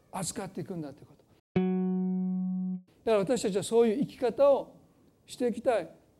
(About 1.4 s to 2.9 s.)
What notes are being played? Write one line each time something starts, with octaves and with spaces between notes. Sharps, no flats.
F#3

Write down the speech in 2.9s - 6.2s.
だから私たちはそういう生き方をしていきたい。